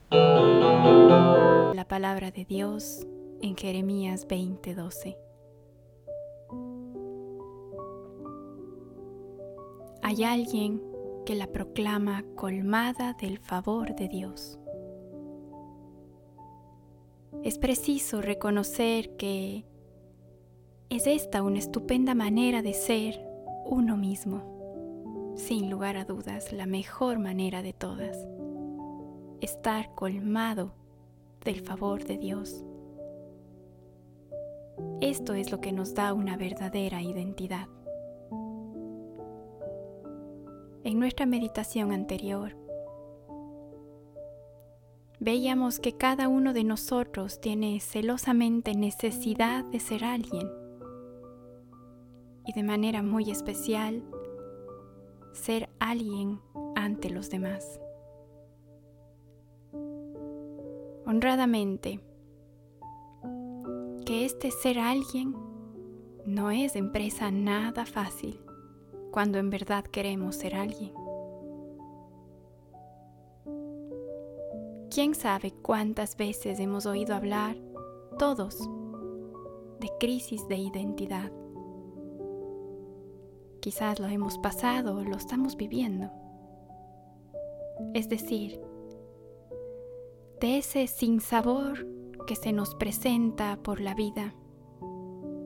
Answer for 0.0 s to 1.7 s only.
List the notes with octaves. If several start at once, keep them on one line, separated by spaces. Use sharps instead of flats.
D3 E3
C3 A3 C4 F4
B2 E3
C3 A3 C4 F4
C3 F3
B3 E4 A4 C5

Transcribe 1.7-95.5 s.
la palabra de Dios en Jeremías 20:12. Hay alguien que la proclama colmada del favor de Dios. Es preciso reconocer que es esta una estupenda manera de ser uno mismo, sin lugar a dudas la mejor manera de todas, estar colmado del favor de Dios. Esto es lo que nos da una verdadera identidad. En nuestra meditación anterior, veíamos que cada uno de nosotros tiene celosamente necesidad de ser alguien y de manera muy especial ser alguien ante los demás. Honradamente, que este ser alguien no es empresa nada fácil cuando en verdad queremos ser alguien. ¿Quién sabe cuántas veces hemos oído hablar, todos, de crisis de identidad? Quizás lo hemos pasado lo estamos viviendo. Es decir, de ese sinsabor que se nos presenta por la vida,